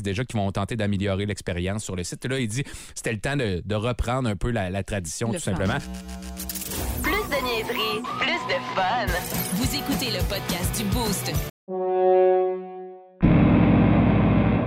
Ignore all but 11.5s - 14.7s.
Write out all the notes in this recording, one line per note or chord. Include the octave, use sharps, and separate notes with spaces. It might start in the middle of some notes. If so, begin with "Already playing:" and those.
F#3
A#1 E2 G#2 D3